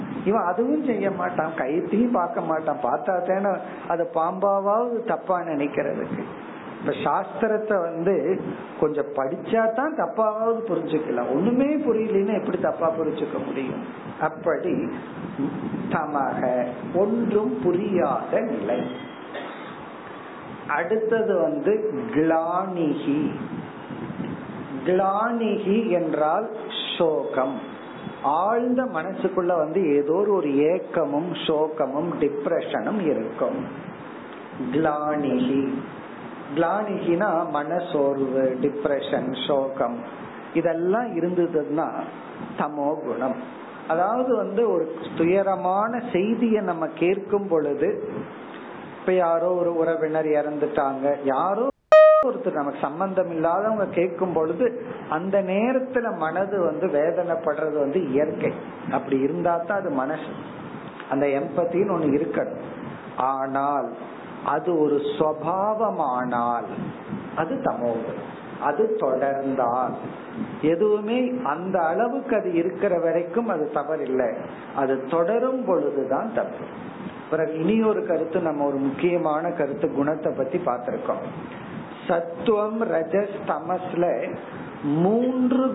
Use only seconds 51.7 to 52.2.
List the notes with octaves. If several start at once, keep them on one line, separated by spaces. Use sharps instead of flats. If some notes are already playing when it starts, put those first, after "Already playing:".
D#5